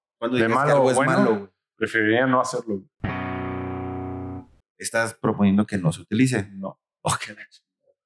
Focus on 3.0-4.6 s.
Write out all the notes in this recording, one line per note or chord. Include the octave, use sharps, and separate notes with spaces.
F#2 B2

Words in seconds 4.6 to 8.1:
Estás proponiendo que no se utilice. No. Ok.